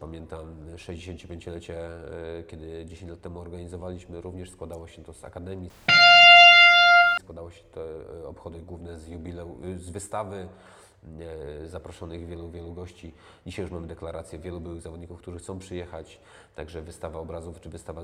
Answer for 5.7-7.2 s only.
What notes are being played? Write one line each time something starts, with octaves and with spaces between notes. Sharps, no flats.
F5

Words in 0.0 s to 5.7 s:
pamiętam 65-lecie, kiedy 10 lat temu organizowaliśmy, również składało się to z akademii,